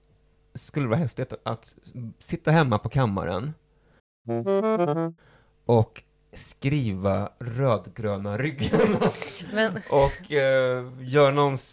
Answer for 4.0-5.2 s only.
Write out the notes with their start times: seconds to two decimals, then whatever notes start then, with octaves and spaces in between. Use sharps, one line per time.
4.28 A#2
4.45 G3
4.61 A3
4.77 F3
4.86 D3
4.94 E3